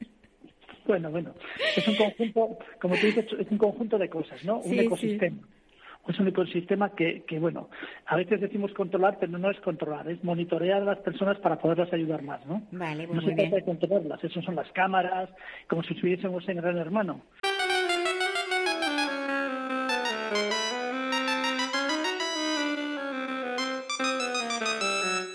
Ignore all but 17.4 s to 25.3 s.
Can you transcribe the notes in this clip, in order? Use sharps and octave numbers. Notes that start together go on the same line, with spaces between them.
G4 G5
F#5
F#4
G5
F#5
F4
F5
F4
F#4 E5
F#5
G4
F5
F#4
F#5
E4 G#5
G5
D4
G#5
C#4
C#4
C4
C4
B3 A5
A#5
A3
G#3 C6
A3 B5
B3
C4
A#5
A5
A#5
B5
C#4 C6
D#4 B5
F#4 A#5
E4 B5
D#4
D4
D4
C#4
C4
C4
B3
C4 C6
D6
C4 D#6
B3 E6
D#6
A#3
D6
A3
D#6
G3 E6
F#3